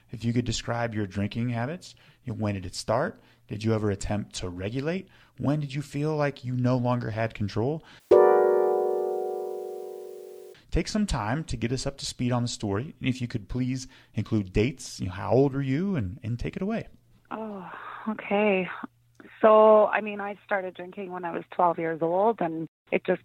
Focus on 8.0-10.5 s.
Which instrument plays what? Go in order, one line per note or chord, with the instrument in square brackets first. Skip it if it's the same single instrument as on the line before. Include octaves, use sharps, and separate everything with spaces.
[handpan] F#4 G#4 A#4 B4 D5